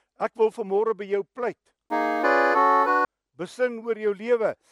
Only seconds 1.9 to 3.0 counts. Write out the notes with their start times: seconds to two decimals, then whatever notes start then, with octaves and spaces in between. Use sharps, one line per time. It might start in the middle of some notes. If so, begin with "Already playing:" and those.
1.91 A#3 D#4 G#4
2.22 C#4 F4 G#4 B4 D5
2.54 C#4 F#4 A4
2.86 D4 F#4 B4